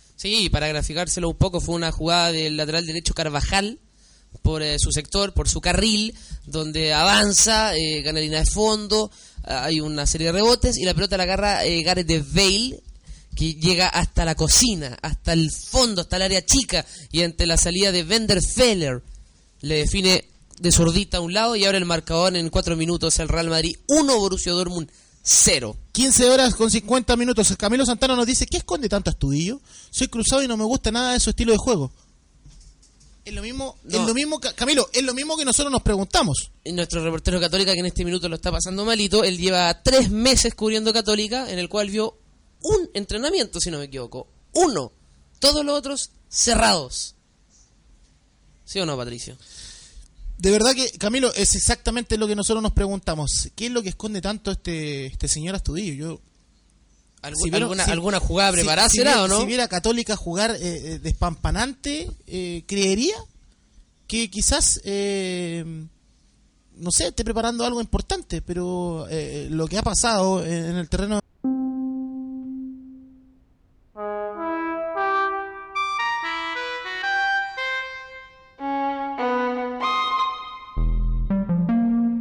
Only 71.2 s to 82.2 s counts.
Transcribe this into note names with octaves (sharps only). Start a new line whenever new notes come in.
C4
G#3
E4
G4
D6
A#5
E4
B4
F#4
G5
C5
C#4
B3
C6 D#6
E1
G3
F3
A#3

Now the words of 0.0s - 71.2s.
Sí, para graficárselo un poco, fue una jugada del lateral derecho Carvajal, por eh, su sector, por su carril, donde avanza, eh, de fondo, ah, hay una serie de rebotes y la pelota la agarra eh, Gareth de Bale, que llega hasta la cocina, hasta el fondo, hasta el área chica, y ante la salida de Wenderfeller le define de zurdita a un lado y ahora el marcador en cuatro minutos el Real Madrid 1, Borussia Dortmund 0. 15 horas con 50 minutos. Camilo Santana nos dice, ¿qué esconde tanto Astudillo? Soy cruzado y no me gusta nada de su estilo de juego. Es lo mismo, es lo mismo, Ca- Camilo, es lo mismo que nosotros nos preguntamos. Nuestro reportero católica que en este minuto lo está pasando malito, él lleva tres meses cubriendo católica en el cual vio un entrenamiento, si no me equivoco. Uno. Todos los otros cerrados. ¿Sí o no, Patricio? De verdad que, Camilo, es exactamente lo que nosotros nos preguntamos. ¿Qué es lo que esconde tanto este, este señor Astudillo? Yo, ¿Algu- Si vieron- alguna, si- ¿Alguna jugada preparada si será o no? Si viera Católica jugar eh, eh, despampanante, eh, creería que quizás, eh, no sé, esté preparando algo importante, pero eh, lo que ha pasado en, el terreno